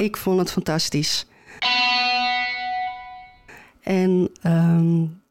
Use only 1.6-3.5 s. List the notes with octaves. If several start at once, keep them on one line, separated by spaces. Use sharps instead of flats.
F#5 B5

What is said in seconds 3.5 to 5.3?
En ehm,